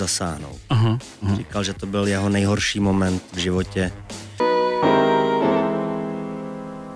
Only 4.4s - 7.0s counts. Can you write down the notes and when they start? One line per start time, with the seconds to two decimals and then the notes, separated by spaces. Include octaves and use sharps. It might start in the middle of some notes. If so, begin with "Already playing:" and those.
Already playing: F#3 B3 D#4 B4
4.83 D#3 G#3 C4 E4 G4 A#4
5.41 E3 G#3 C4 E4 A4
5.51 A#4
5.56 A4